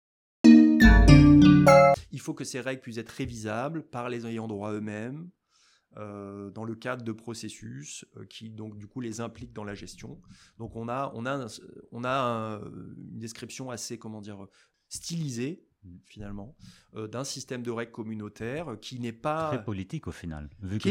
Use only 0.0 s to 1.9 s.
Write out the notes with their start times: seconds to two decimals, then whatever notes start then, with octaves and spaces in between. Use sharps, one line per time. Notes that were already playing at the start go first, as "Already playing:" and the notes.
0.44 A#3 D#4
0.80 G#1 F2 A3 A6
1.08 D3 C4 D4
1.42 D3 F#3
1.67 C#5 F5 G#5 E6 C7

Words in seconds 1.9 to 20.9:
Il faut que ces règles puissent être révisables par les ayants droit eux-mêmes. Euh, dans le cadre de processus euh, qui donc du coup les impliquent dans la gestion. Donc on a on a on a une description assez comment dire stylisé mm. finalement euh, d'un système de règles communautaires qui n'est pas très politique au final vu que